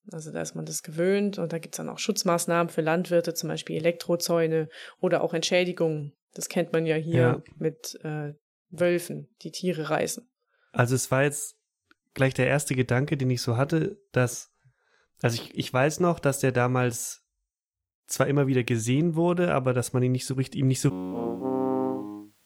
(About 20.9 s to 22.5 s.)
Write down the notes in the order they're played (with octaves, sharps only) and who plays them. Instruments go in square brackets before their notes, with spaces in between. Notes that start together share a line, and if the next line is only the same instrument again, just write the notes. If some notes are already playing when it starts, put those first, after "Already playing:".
Already playing: [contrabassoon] F#2
[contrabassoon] F2 [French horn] A#2
[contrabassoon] F#2
[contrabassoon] G2 [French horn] C3
[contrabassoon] G#2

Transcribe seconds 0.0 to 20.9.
Also da ist man das gewöhnt und da gibt's dann auch Schutzmaßnahmen für Landwirte, zum Beispiel Elektrozäune oder auch Entschädigungen. Das kennt man ja hier ja. mit äh, Wölfen, die Tiere reißen. Also es war jetzt gleich der erste Gedanke, den ich so hatte, dass, also ich, ich weiß noch, dass der damals zwar immer wieder gesehen wurde, aber dass man ihn nicht so richtig, ihm nicht so